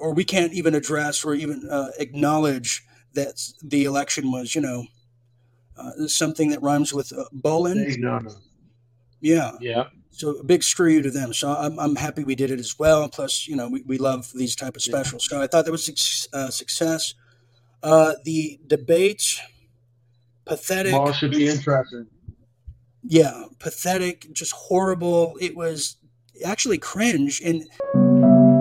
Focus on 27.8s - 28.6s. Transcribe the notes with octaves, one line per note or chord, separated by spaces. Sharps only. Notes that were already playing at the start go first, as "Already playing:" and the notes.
Already playing: C#5
C#3 G3 B3
C#3 G3 B3 E5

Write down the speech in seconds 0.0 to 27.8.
Or we can't even address or even uh, acknowledge that the election was, you know, uh, something that rhymes with uh, Bolin. Yeah. Yeah. So a big screw you to them. So I'm, I'm happy we did it as well. Plus, you know, we, we love these type of specials. So I thought that was a uh, success. Uh, the debates, pathetic. Tomorrow should be interesting. Yeah, pathetic, just horrible. It was actually cringe, and